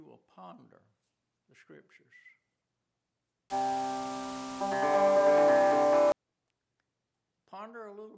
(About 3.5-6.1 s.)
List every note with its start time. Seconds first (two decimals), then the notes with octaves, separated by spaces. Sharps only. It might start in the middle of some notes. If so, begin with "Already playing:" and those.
Already playing: C3 G3
4.60 G3
4.72 C3
4.82 D3
4.93 G3
5.16 G3
5.26 D3
5.37 E3
5.48 C3
5.71 D3
5.93 E3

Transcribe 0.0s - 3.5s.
will ponder the scriptures,